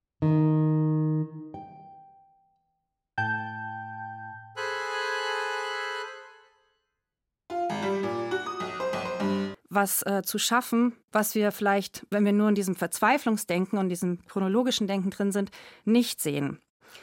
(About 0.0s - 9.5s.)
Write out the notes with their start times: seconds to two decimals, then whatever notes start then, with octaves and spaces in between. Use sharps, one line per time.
0.22 D#3
1.54 G5
3.18 A2 G5 A5 G6
4.57 G#4 A4 C5 G#5 B5 F#6
7.50 F4
7.70 G#1
7.82 G3
8.03 A#2
8.31 F#4
8.46 D#6
8.60 B1
8.80 C5
8.93 B1
9.05 C5
9.20 G2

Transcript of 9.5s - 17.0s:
was äh, zu schaffen, was wir vielleicht, wenn wir nur in diesem Verzweiflungsdenken und diesem chronologischen Denken drin sind, nicht sehen.